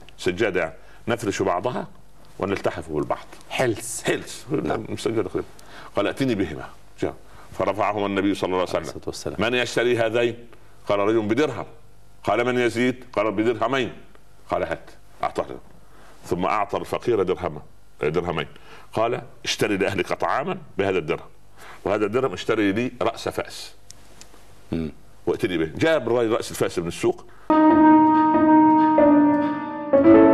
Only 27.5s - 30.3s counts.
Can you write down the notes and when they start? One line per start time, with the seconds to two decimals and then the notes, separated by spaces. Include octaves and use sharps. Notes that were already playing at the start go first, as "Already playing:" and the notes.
Already playing: D#4
27.70 D#4
28.34 D#4
28.98 D4
29.93 C#4
30.04 E4
30.14 A4